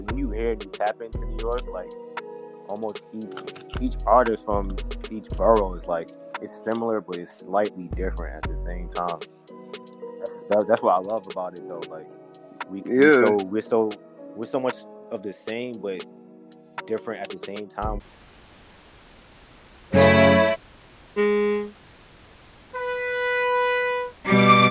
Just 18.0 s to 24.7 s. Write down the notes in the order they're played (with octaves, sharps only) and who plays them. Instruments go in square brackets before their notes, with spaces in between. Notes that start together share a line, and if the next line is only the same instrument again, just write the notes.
[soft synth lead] F#2 [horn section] C#3 [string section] A3 E4 [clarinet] C#5
[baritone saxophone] G#3
[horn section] B4
[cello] B2 G3 [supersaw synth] D6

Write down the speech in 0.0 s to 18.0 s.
when you hear and you tap into New York, like almost each each artist from each borough is like it's similar but it's slightly different at the same time. That's, that, that's what I love about it though. Like we we so we're so we're so much of the same but different at the same time.